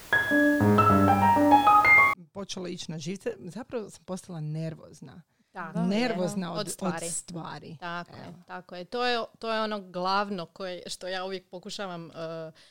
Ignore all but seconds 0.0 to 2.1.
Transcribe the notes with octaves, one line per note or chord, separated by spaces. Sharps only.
G#6
D4
G#2
E6
G2
G5
A#5
D4
G#5
D#6
C7
C#6